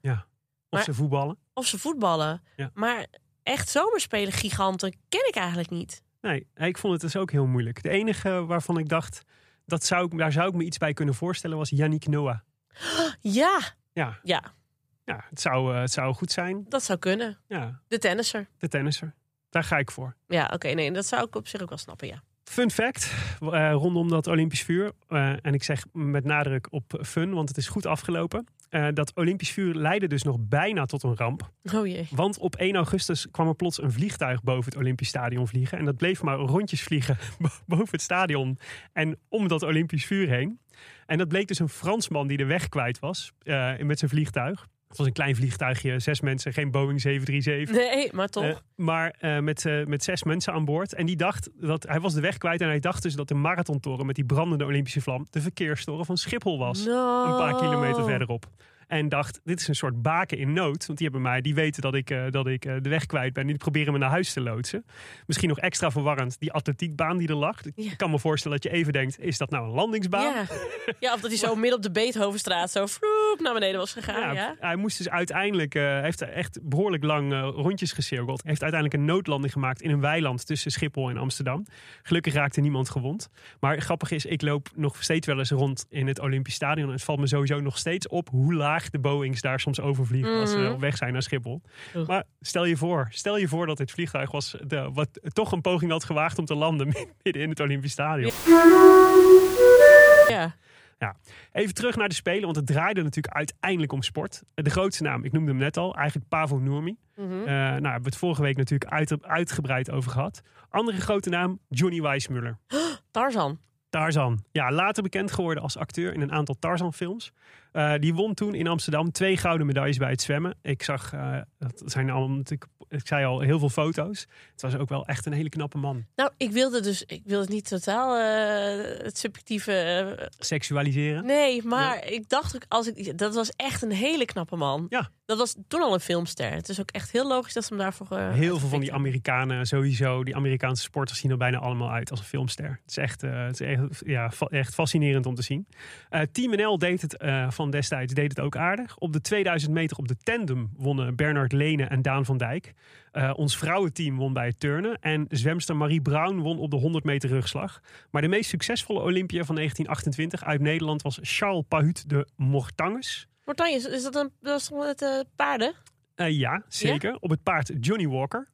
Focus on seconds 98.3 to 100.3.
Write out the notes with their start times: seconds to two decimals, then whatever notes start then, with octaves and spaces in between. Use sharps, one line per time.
98.47 E4
98.69 F#4
99.56 B4
99.79 D5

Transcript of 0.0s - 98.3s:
Ja. Of Maar- ze voetballen. Of ze voetballen. Ja. Maar echt zomerspelen giganten ken ik eigenlijk niet. Nee, ik vond het dus ook heel moeilijk. De enige waarvan ik dacht, dat zou ik, daar zou ik me iets bij kunnen voorstellen, was Yannick Noah. Ja, Ja, ja, ja het, zou, eh, het zou goed zijn. dat zou kunnen. Ja, De tennisser. de tennisser. Daar ga ik voor. Ja, oké, nee, dat zou ik op zich ook wel snappen, ja. Fun fact eh, rondom dat Olympisch vuur. eh, en ik zeg met nadruk op fun, want het is goed afgelopen. Eh, dat Olympisch vuur leidde dus nog bijna tot een ramp. Oh jee. Want op 1 augustus kwam er plots een vliegtuig boven het Olympisch Stadion vliegen. En dat bleef maar rondjes vliegen bo- boven het stadion en om dat Olympisch vuur heen. En dat bleek dus een Fransman die de weg kwijt was met zijn vliegtuig. Het was een klein vliegtuigje, zes mensen, geen Boeing 737. Nee, maar toch. Eh, maar eh, met, eh, met zes mensen aan boord. En die dacht dat hij was de weg kwijt. En hij dacht dus dat de marathontoren met die brandende Olympische vlam de verkeerstoren van Schiphol was. No. Een paar kilometer verderop. En dacht, dit is een soort baken in nood. Want die hebben mij, die weten dat ik, eh, dat ik eh, de weg kwijt ben. En die proberen me naar huis te loodsen. Misschien nog extra verwarrend, die atletiekbaan die er lag. Ja. Ik kan me voorstellen dat je even denkt, is dat nou een landingsbaan? Ja. ja, of dat hij zo midden op de Beethovenstraat zo vloep naar beneden was gegaan. Ja, Ja, Hij moest dus uiteindelijk, hij heeft echt behoorlijk lang rondjes gecirkeld. Heeft uiteindelijk een noodlanding gemaakt in een weiland tussen Schiphol en Amsterdam. Gelukkig raakte niemand gewond. Maar grappig is, ik loop nog steeds wel eens rond in het Olympisch Stadion. En het valt me sowieso nog steeds op hoe laag de Boeings daar soms overvliegen als ze Mhm. op weg zijn naar Schiphol. Maar stel je voor, stel je voor dat dit vliegtuig was de, wat toch een poging had gewaagd om te landen midden in het Olympisch Stadion.